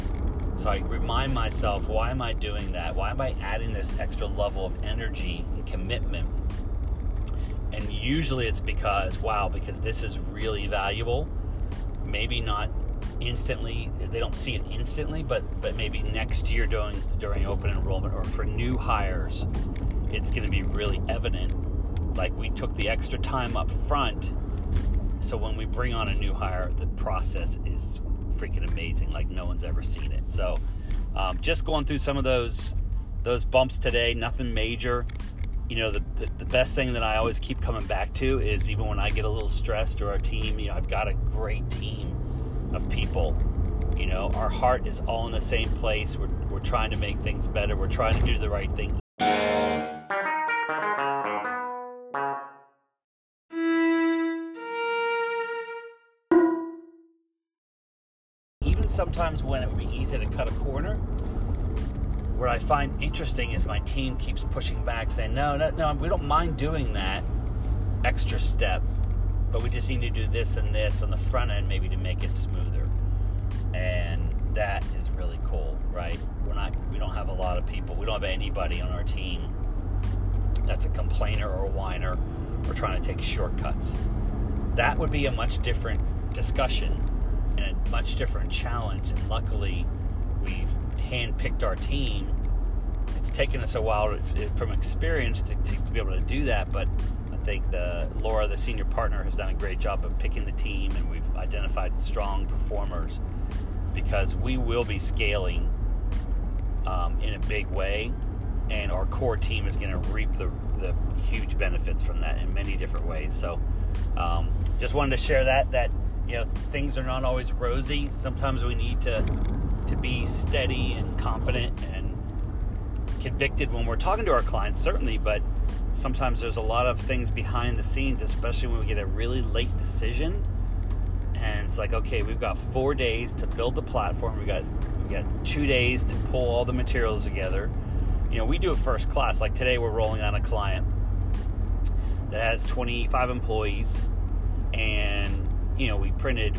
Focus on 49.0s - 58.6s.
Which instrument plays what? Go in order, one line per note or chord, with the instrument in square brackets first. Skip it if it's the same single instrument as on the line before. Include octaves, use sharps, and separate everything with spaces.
[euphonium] G#2 [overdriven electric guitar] A#3 D#4 [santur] F#5
[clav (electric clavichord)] G3
D#4
A#4
D#3
G#3
C#3
G#2
B3
C#3
[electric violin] E4
A#4
[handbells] E4 F4